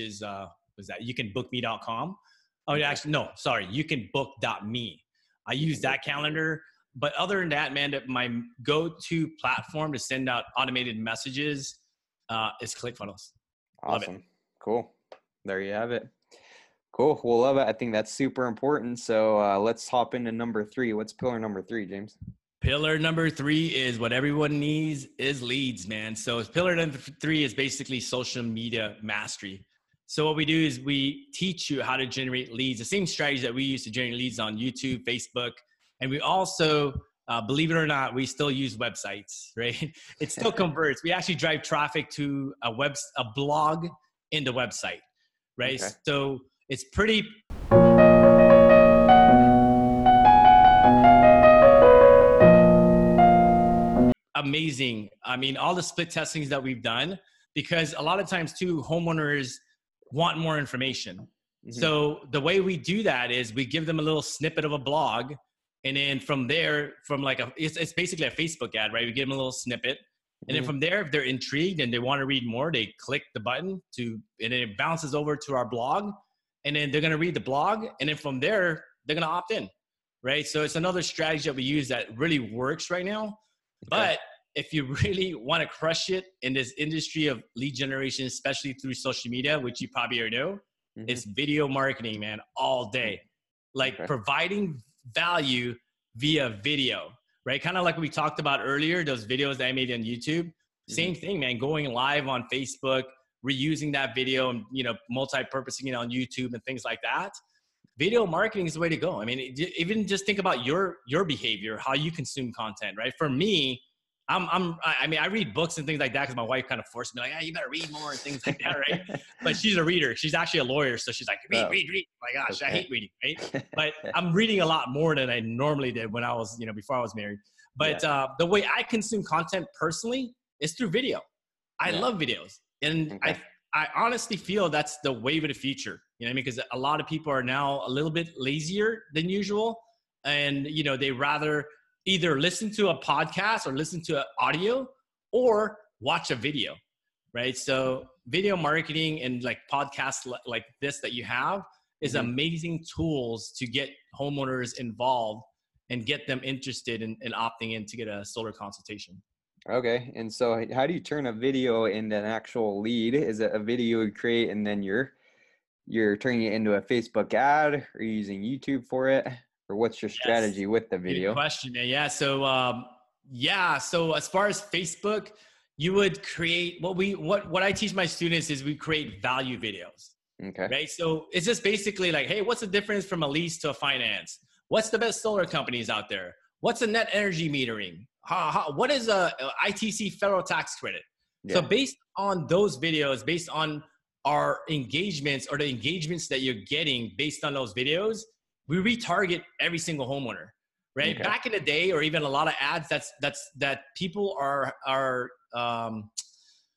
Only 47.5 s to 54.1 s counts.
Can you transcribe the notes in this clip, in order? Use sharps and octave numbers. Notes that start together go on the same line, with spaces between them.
A#2 F3 C#5
D#5
C#5
D#5
C#5
D#5
F#5
B2
F#5
G#5
F#5
F#5
B2 G#5
F5
D#5
D#5
C#5
B4
C#5
C#5
A#2 F3 D#5
F5
B2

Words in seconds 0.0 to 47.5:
is uh, was that you can bookme.com. Oh, actually, no, sorry, you can book.me. I use that calendar. But other than that, man, my go-to platform to send out automated messages uh, is ClickFunnels. Awesome. Cool. There you have it. Cool. We'll love it. I think that's super important. So uh, let's hop into number three. What's pillar number three, James? Pillar number three is what everyone needs is leads, man. So pillar number three is basically social media mastery. So what we do is we teach you how to generate leads, the same strategy that we use to generate leads on YouTube, Facebook, and we also, uh, believe it or not, we still use websites, right? It still converts. We actually drive traffic to a web, a blog in the website, right? Okay. So it's pretty